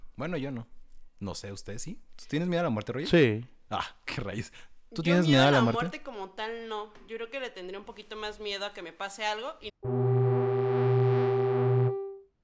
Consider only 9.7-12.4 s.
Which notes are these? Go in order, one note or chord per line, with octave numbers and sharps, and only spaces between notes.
B2 G4